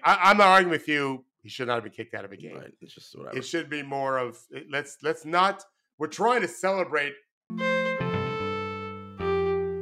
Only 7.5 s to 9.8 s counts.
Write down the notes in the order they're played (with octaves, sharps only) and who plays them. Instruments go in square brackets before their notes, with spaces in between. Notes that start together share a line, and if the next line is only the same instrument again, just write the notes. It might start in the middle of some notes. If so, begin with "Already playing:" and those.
Already playing: [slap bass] F3 A3
[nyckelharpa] C5
[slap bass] C3 F3 [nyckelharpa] A4
[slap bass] G2 C3
G2
G2
[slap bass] F2 [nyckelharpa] G4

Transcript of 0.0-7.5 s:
I, am not arguing with you. He should not have been kicked out of a game. Right. It's just whatever. It should be more of let's let's not. We're trying to celebrate.